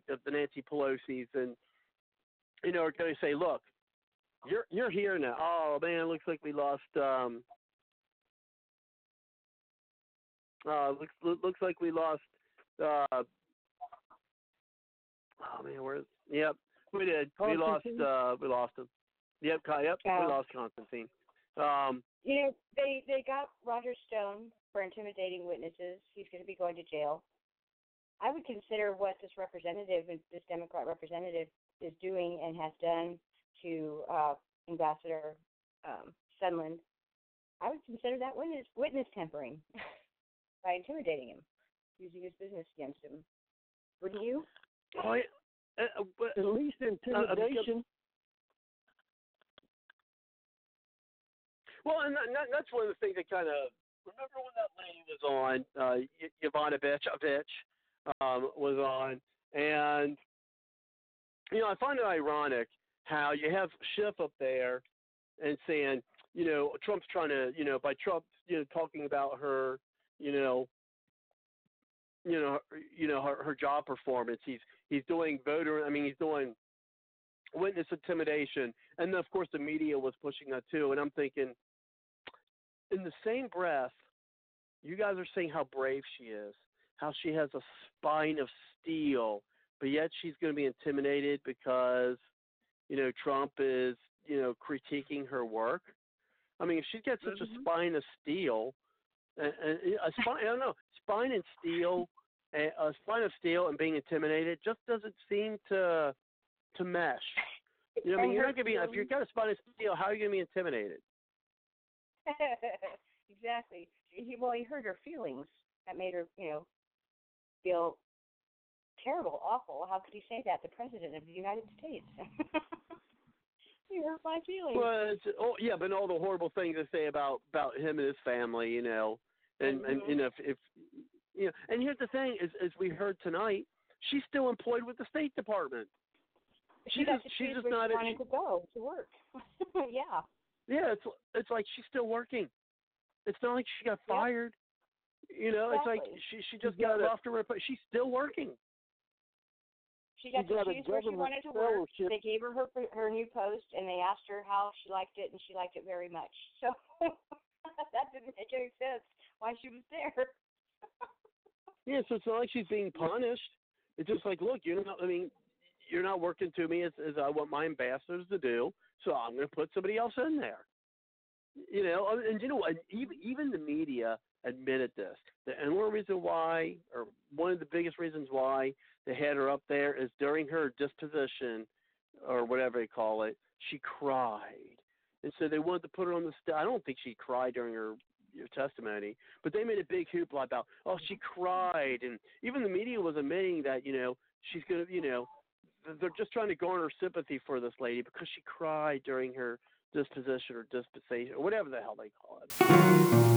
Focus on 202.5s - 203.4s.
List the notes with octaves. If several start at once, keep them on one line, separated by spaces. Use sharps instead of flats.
F#4
D#3 F3 F#3 F4
A#2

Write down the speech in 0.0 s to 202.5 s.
the, the Nancy Pelosi's and you know are gonna say, look, you're you're here now. Oh man, it looks like we lost. um uh, looks looks like we lost. Uh, oh man, where's? Yep, we did. We lost. Uh, we lost him. Yep, yep, Yeah. we lost Constantine. Um, You know, they they got Roger Stone for intimidating witnesses. He's going to be going to jail. I would consider what this representative, this Democrat representative, is doing and has done to uh, Ambassador um, Sondland. I would consider that witness witness tampering by intimidating him, using his business against him. Wouldn't you? oh, yeah, uh, uh, but, At least intimidation. Well, and that, that- that's one of the things that kind of remember when that lady was on, uh, Y- Yovanovitch, um, was on, and you know I find it ironic how you have Schiff up there and saying, you know, Trump's trying to, you know, by Trump, you know, talking about her, you know, you know, her, you know her, her job performance. He's he's doing voter. I mean, he's doing witness intimidation, and then of course the media was pushing that too. And I'm thinking, in the same breath, you guys are saying how brave she is, how she has a spine of steel, but yet she's going to be intimidated because, you know, Trump is, you know, critiquing her work. I mean, if she's got such a spine of steel, a spine, I don't know, spine and steel, a a spine of steel and being intimidated just doesn't seem to to mesh. You know, I mean, you're not going to be if you've got a spine of steel. How are you going to be intimidated? exactly. He, well, he hurt her feelings. That made her, you know, feel terrible, awful. How could he say that? The president of the United States. you hurt my feelings. Well, it's, oh yeah, but all the horrible things they say about about him and his family, you know, and and Mm-hmm. you know if, if you know, and here's the thing: is as we heard tonight, she's still employed with the State Department. she she just, she's just not she a- wanted she- to go to work. yeah. Yeah, it's it's like she's still working. It's not like she got fired. You know, it's like she she just She got got a- off to her, but she's still working. She got She got to a choose where she government wanted to work. fellowship. They gave her, her her new post, and they asked her how she liked it, and she liked it very much. So that didn't make any sense why she was there. Yeah, so it's not like she's being punished. It's just like, look, you're not. I mean, you're not working to me as as uh, I want my ambassadors to do. So I'm going to put somebody else in there. You know, and- and you know what? Even even the media admitted this. The only reason why, or one of the biggest reasons why they had her up there is during her disposition, or whatever they call it, she cried, and so they wanted to put her on the. St- I don't think she cried during her your testimony, but they made a big hoopla about, oh, she cried, and even the media was admitting that, you know, she's gonna, you know, they're just trying to garner sympathy for this lady because she cried during her disposition or dispensation or whatever the hell they call it.